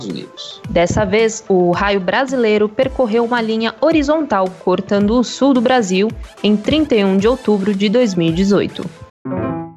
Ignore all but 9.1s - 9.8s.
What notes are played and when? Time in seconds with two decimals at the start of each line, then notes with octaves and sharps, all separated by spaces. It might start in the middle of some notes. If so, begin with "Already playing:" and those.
9.25 C3
9.31 F#3
9.37 A2
9.43 C4
9.48 E3